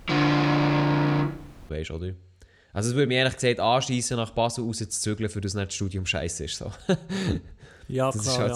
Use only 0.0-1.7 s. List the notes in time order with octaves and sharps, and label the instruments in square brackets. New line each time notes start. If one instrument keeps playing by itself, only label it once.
[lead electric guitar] D3 F3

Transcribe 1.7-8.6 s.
weißt du, oder? Also es würde mir ehrlich gesagt anschießen, nach Basel rauszuzügeln, für das nicht das Studium scheiße ist. So. Ja, Das klar, ist halt ja.